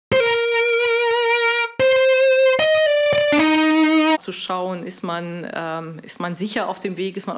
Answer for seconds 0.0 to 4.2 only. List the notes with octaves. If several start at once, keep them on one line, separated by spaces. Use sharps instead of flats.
C5
A#4
C5
D#5
D5
D5
D4
D#4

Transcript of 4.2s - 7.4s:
zu schauen, ist man, ähm, ist man sicher auf dem Weg, ist man